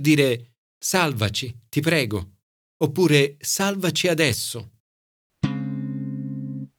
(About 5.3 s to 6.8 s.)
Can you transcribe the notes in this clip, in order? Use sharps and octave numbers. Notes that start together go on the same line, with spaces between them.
C#3 G#3 C4